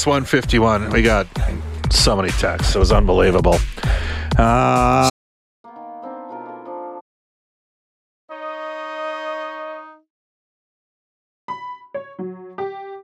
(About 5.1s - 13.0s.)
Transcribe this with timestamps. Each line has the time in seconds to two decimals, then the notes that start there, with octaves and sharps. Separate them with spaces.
5.64 A#3 B3
5.76 D#3
6.02 B3 C4 D4 D#4
6.29 B2 F4 A#4
6.46 A#3 A4
6.65 F3 D4
8.31 D#4 C#5 D#5
11.48 B5
11.94 C#5
12.19 F#3
12.58 G4